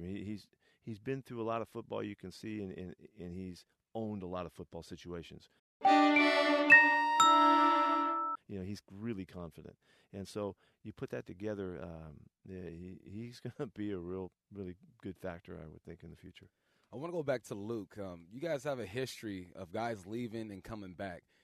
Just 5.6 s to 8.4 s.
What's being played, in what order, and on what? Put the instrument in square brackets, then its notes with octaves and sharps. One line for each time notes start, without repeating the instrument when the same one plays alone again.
[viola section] D4 [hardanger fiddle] G4 D#5 [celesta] G5
[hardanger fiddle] F#4 E5 [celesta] D7
[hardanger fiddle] A#5 [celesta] A#6 E7
[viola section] D4 E4 [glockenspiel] E6